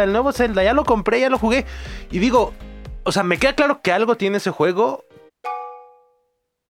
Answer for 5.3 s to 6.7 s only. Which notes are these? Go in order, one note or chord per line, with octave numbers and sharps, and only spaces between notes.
B4 F#5 G#5 D6 C#7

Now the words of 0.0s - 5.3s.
el nuevo Zelda, ya lo compré, ya lo jugué. Y digo, o sea, me queda claro que algo tiene ese juego